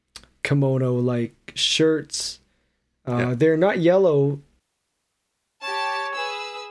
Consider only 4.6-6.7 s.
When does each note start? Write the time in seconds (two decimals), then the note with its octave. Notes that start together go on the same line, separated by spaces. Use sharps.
5.63 G4 C#5 A5
6.14 G#4 B4 E6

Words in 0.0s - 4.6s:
kimono-like shirts. Uh, Yeah. They're not yellow